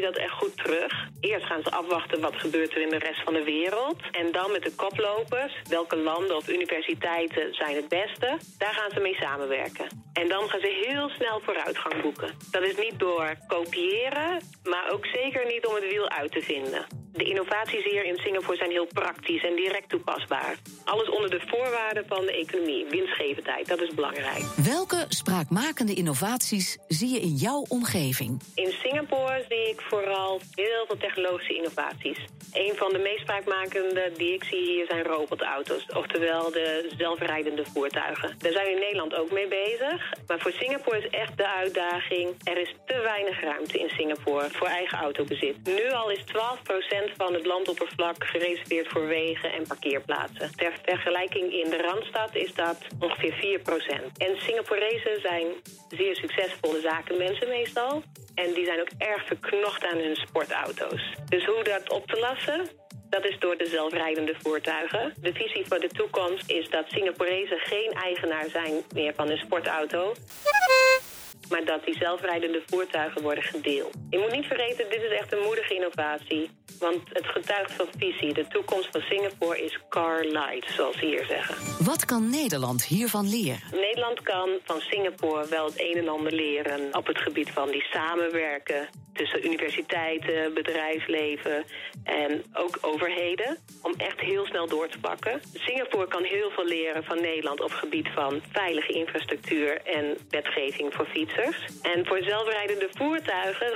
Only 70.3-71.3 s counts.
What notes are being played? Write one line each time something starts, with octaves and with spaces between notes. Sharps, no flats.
D5
G#5
F#5
C5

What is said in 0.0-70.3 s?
dat echt goed terug. Eerst gaan ze afwachten wat gebeurt er in de rest van de wereld. En dan met de koplopers, welke landen of universiteiten zijn het beste. Daar gaan ze mee samenwerken. En dan gaan ze heel snel vooruitgang boeken. Dat is niet door kopiëren, maar ook zeker niet om het wiel uit te vinden. De innovaties hier in Singapore zijn heel praktisch en direct toepasbaar. Alles onder de voorwaarden van de economie, winstgevendheid, dat is belangrijk. Welke spraakmakende innovaties zie je in jouw omgeving? In Singapore zie ik vooral heel veel technologische innovaties. Een van de meest spraakmakende die ik zie hier zijn robotauto's, oftewel de zelfrijdende voertuigen. Daar zijn we in Nederland ook mee bezig, maar voor Singapore is echt de uitdaging. Er is te weinig ruimte in Singapore voor eigen autobezit. Nu al is 12% van het landoppervlak gereserveerd voor wegen en parkeerplaatsen. Ter vergelijking in de Randstad is dat ongeveer 4%. En Singaporezen zijn zeer succesvolle zakenmensen meestal. En die zijn ook erg verknocht aan hun sportauto's. Dus hoe dat op te lassen? Dat is door de zelfrijdende voertuigen. De visie voor de toekomst is dat Singaporezen geen eigenaar zijn meer van een sportauto,